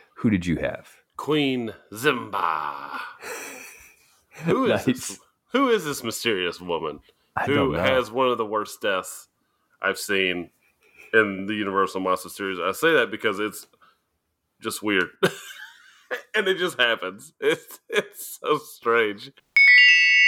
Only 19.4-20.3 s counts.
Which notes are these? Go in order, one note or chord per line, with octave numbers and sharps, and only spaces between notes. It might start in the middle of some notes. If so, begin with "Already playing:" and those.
C#7
B6
F7
E7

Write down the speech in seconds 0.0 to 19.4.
Who did you have? Queen Zimba. Who is Nice. this? Who is this mysterious woman I who has one of the worst deaths I've seen in the Universal Monster series? I say that because it's just weird, and it just happens. It's it's so strange.